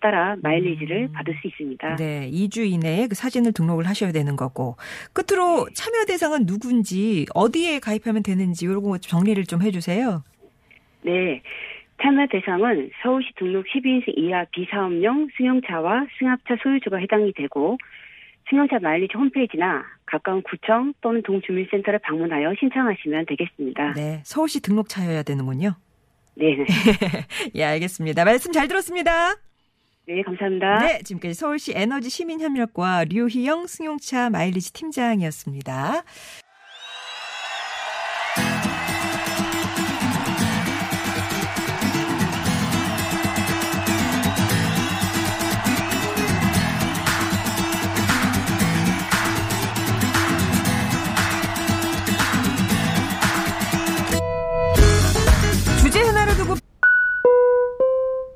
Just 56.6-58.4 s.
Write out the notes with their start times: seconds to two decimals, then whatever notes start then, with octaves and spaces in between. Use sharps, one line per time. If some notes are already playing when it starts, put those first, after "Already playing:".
56.83 F#6
57.25 B4
57.80 C5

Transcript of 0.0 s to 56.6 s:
따라 마일리지를 받을 수 있습니다. 네, 2주 이내에 그 사진을 등록을 하셔야 되는 거고. 끝으로 참여 대상은 누군지, 어디에 가입하면 되는지 이런 거 정리를 좀 해주세요. 네. 참여 대상은 서울시 등록 12인승 이하 비사업용 승용차와 승합차 소유주가 해당이 되고 승용차 마일리지 홈페이지나 가까운 구청 또는 동주민센터를 방문하여 신청하시면 되겠습니다. 네, 서울시 등록차여야 되는군요. 네. 네. 예, 알겠습니다. 말씀 잘 들었습니다. 네, 감사합니다. 네, 지금까지 서울시 에너지 시민협력과 류희영 승용차 마일리지 팀장이었습니다. 두고